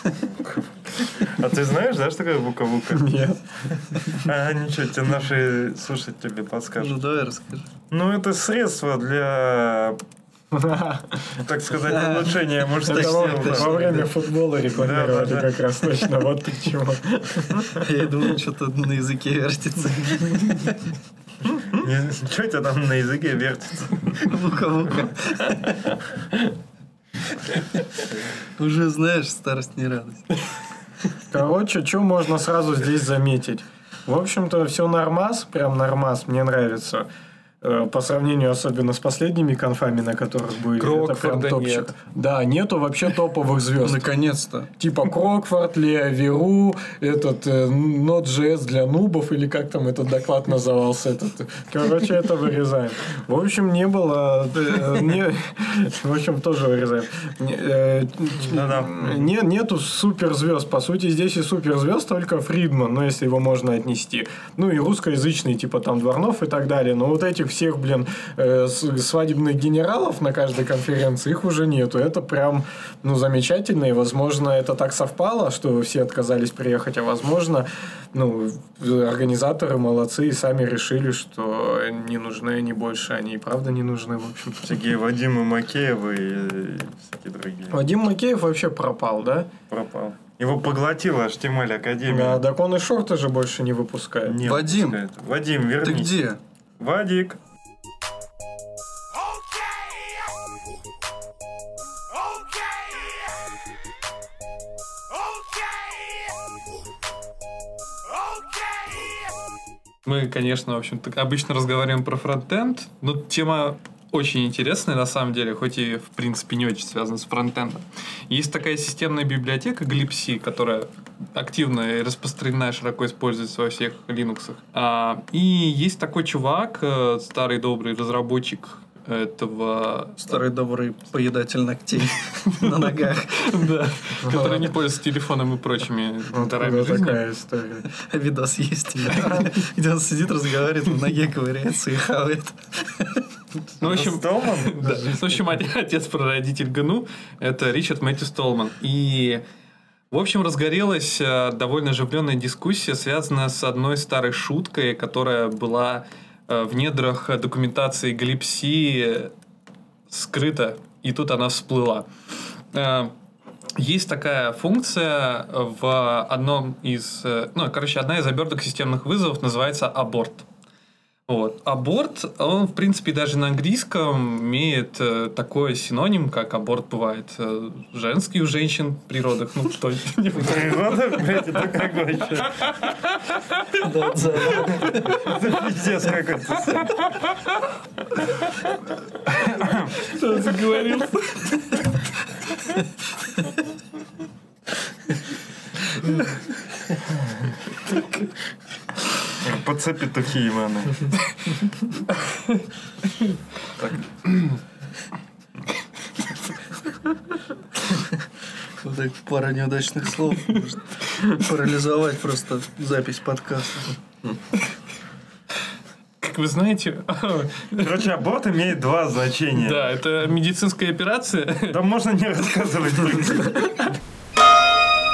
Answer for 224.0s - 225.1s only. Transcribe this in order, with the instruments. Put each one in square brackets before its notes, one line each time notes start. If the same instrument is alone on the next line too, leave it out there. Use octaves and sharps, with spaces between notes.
[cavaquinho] D#5 F5 [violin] D#6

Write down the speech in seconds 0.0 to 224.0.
А ты знаешь, да, что такое Бука? Нет. А, ничего, тебе наши слушатели Ну, подскажут. давай расскажи. Ну, это средство для, так сказать, улучшения мужских сил. во, время футбола рекламировали Да, да, да. как раз точно. Вот ты чему. Я думаю, что-то на языке вертится. Что тебя там на языке вертится? Вука-вука. Уже знаешь, старость не радость. Короче, что можно сразу здесь заметить? В общем-то, все нормас, прям нормас, мне нравится. Э, По сравнению особенно с последними конфами, на которых были. это Крокфорда топчик. нет. Да, нету вообще топовых звезд. Наконец-то. Типа Крокфорд, Леоверу, этот э, Node.js для нубов, или как там этот доклад назывался. Этот. Короче, это вырезаем. В общем, не было... э, не- в общем, тоже вырезаем. Не- э, нету суперзвезд. По сути, здесь и суперзвезд только Фридман, ну, если его можно отнести. Ну, и русскоязычные, типа там Дворнов и так далее. Но вот этих всех, блин, э, свадебных генералов на каждой конференции, их уже нету. Это прям, ну, замечательно, и, возможно, это так совпало, что все отказались приехать, а возможно, ну, организаторы молодцы и сами решили, что не нужны они больше, они и правда не нужны, в общем Всякие Вадимы Макеевы и всякие другие. Вадим Макеев вообще пропал, да? Пропал. Его поглотила HTML Да, Академия. так он и шорты же больше не выпускает. Не Вадим, выпускает. Вадим, Ты вернись. где? Вадик. Мы, конечно, в общем-то, обычно разговариваем про фронтенд, но тема очень интересная на самом деле, хоть и в принципе не очень связана с фронтендом. Есть такая системная библиотека Glibc, которая активно и распространена и широко используется во всех Linux. А, и есть такой чувак, э, старый добрый разработчик этого Старый добрый поедатель ногтей на ногах. да, который не пользуется телефоном и прочими дарами жизни. такая история. Видос есть, где он сидит, разговаривает, на ноге ковыряется и хавает. Ну, в общем, Столман? Да. В общем, отец- отец-прародитель ГНУ– это Ричард Мэтью Столман. И, в общем, разгорелась э, довольно оживленная дискуссия, связанная с одной старой шуткой, которая была э, в недрах документации Глипси скрыта, и тут она всплыла. Э, Есть такая функция в одном из... Ну, короче, одна из оберток системных вызовов называется аборт. Вот. Аборт, он, в принципе, даже на английском имеет э, такой синоним, как аборт бывает э, женский у женщин при родах. Ну, кто не Природа, блядь, это как вообще? Это пиздец какой-то. Кто заговорился? Паце петухи, Иваны. Вот так пара неудачных слов может парализовать просто запись подкаста. Как вы знаете, Короче, аборт имеет два значения. да, это медицинская операция. Да можно не рассказывать.